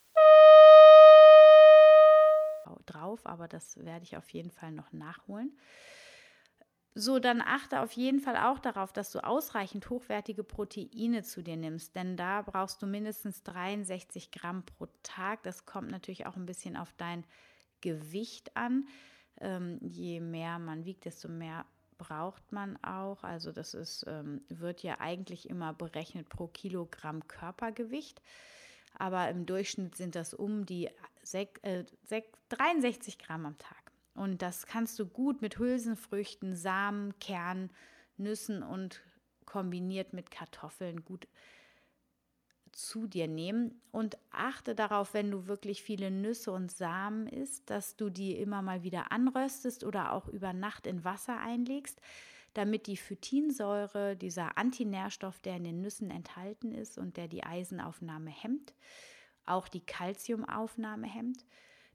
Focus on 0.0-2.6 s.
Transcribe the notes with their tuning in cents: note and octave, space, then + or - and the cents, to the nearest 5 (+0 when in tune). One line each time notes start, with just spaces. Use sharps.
D#5 -5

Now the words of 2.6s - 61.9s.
drauf, aber das werde ich auf jeden Fall noch nachholen. So, dann achte auf jeden Fall auch darauf, dass du ausreichend hochwertige Proteine zu dir nimmst, denn da brauchst du mindestens 63 Gramm pro Tag. Das kommt natürlich auch ein bisschen auf dein Gewicht an. Ähm, je mehr man wiegt, desto mehr braucht man auch. Also das ist, ähm, wird ja eigentlich immer berechnet pro Kilogramm Körpergewicht. Aber im Durchschnitt sind das um die 6, äh, 6, 63 Gramm am Tag. Und das kannst du gut mit Hülsenfrüchten, Samen, Kernen, Nüssen und kombiniert mit Kartoffeln gut zu dir nehmen und achte darauf, wenn du wirklich viele Nüsse und Samen isst, dass du die immer mal wieder anröstest oder auch über Nacht in Wasser einlegst, damit die Phytinsäure, dieser Antinährstoff, der in den Nüssen enthalten ist und der die Eisenaufnahme hemmt, auch die Kalziumaufnahme hemmt,